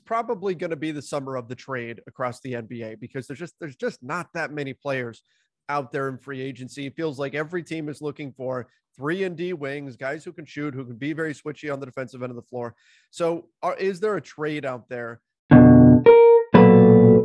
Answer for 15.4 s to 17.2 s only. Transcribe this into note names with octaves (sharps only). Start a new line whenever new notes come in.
F2 B2 D3
A#4
B1 A#2 F#3 A4 B4 B5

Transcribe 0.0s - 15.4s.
probably going to be the summer of the trade across the NBA because there's just there's just not that many players out there in free agency. It feels like every team is looking for three and D wings, guys who can shoot, who can be very switchy on the defensive end of the floor. So, are, is there a trade out there